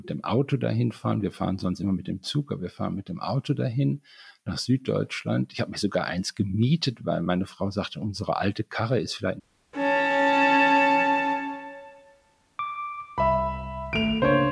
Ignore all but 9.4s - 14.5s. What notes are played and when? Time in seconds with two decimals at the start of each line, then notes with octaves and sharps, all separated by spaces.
9.77 C#4 A5
12.59 D6
13.18 C2 E5 B5
13.93 G#1 A3 D7 F7
14.22 C#3 A#3 D4 C5 C#5